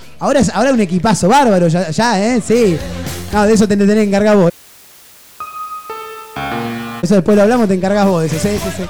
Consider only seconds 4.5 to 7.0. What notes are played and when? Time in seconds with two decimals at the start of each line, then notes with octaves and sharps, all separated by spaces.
5.40 D#6
5.90 A4
6.36 C#2
6.51 A#2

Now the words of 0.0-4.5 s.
Ahora es ahora un equipazo bárbaro, ya, ya, ¿eh? Sí. No, de eso te tenés que encargar vos.